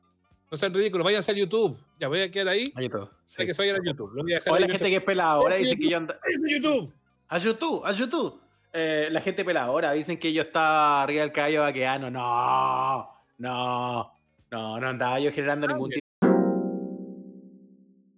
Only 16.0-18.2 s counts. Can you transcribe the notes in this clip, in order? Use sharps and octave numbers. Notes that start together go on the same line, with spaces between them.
F#3 G3 A#3 C4 E4 A#4